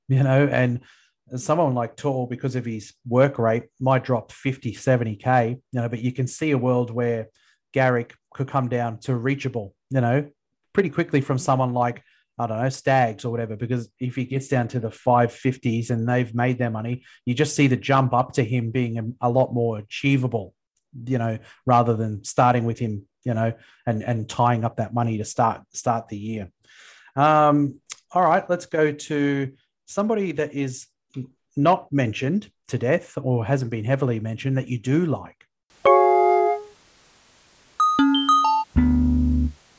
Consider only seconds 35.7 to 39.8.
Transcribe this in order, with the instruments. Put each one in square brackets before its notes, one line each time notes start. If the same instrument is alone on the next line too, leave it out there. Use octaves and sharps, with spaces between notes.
[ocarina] F#4 [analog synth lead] G#4 [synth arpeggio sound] C#5 C#6 [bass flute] F5
[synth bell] D#6
C#4
G7
D#6
A5
[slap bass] D2 B3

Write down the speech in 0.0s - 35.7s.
You know, and someone like Tall, because of his work rate, might drop 50, 70k. You know, but you can see a world where Garrick could come down to reachable. You know, pretty quickly from someone like I don't know, Staggs or whatever, because if he gets down to the 550s and they've made their money, you just see the jump up to him being a, a lot more achievable you know, rather than starting with him, you know, and and tying up that money to start start the year. Um, all right, let's go to somebody that is not mentioned to death or hasn't been heavily mentioned that you do like